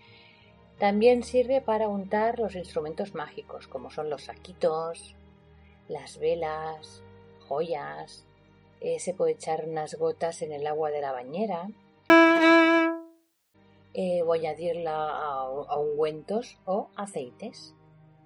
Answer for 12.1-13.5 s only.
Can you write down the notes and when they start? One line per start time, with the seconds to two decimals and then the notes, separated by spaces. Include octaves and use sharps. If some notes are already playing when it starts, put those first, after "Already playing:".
Already playing: E4
12.40 E4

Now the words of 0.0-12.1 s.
También sirve para untar los instrumentos mágicos, como son los saquitos, las velas, joyas, eh, se puede echar unas gotas en el agua de la bañera